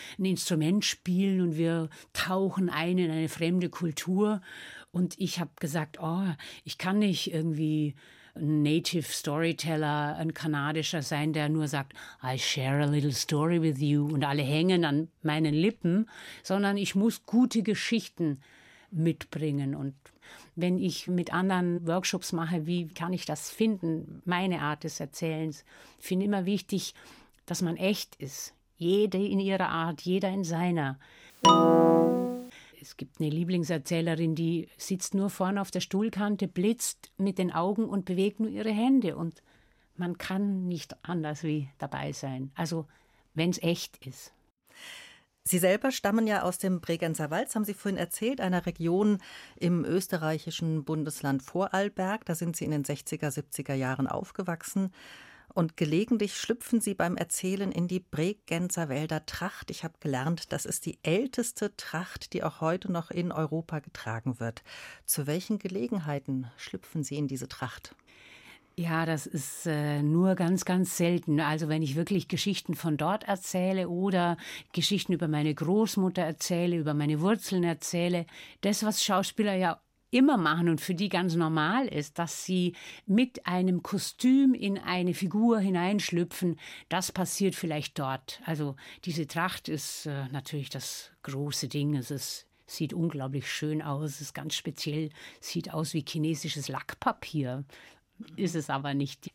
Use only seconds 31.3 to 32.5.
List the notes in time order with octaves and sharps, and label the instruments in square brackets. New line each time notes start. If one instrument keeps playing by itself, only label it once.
[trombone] E3 [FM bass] F#3 [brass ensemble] B3 [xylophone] B5 D#6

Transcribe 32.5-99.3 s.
Es gibt eine Lieblingserzählerin, die sitzt nur vorne auf der Stuhlkante, blitzt mit den Augen und bewegt nur ihre Hände. Und man kann nicht anders wie dabei sein. Also, wenn es echt ist. Sie selber stammen ja aus dem Bregenzer Wald, haben Sie vorhin erzählt, einer Region im österreichischen Bundesland Vorarlberg. Da sind Sie in den 60er, 70er Jahren aufgewachsen. Und gelegentlich schlüpfen Sie beim Erzählen in die Bregenzer Wälder Tracht. Ich habe gelernt, das ist die älteste Tracht, die auch heute noch in Europa getragen wird. Zu welchen Gelegenheiten schlüpfen Sie in diese Tracht? Ja, das ist äh, nur ganz, ganz selten. Also wenn ich wirklich Geschichten von dort erzähle oder Geschichten über meine Großmutter erzähle, über meine Wurzeln erzähle, das, was Schauspieler ja immer machen und für die ganz normal ist, dass sie mit einem Kostüm in eine Figur hineinschlüpfen, das passiert vielleicht dort. Also diese Tracht ist äh, natürlich das große Ding. Es ist sieht unglaublich schön aus, es ist ganz speziell, sieht aus wie chinesisches Lackpapier ist es aber nicht.